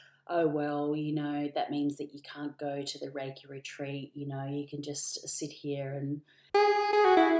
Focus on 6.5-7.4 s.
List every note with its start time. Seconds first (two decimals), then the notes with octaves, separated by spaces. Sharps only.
6.54 G#4
6.93 G#4
7.05 F#4
7.17 E4